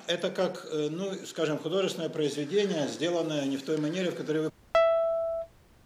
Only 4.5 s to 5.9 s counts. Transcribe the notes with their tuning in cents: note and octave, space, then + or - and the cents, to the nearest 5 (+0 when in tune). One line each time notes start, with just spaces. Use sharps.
E5 +5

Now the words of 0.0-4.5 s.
Это как, э, ну, скажем, художественное произведение, сделанное не в той манере, в которой вы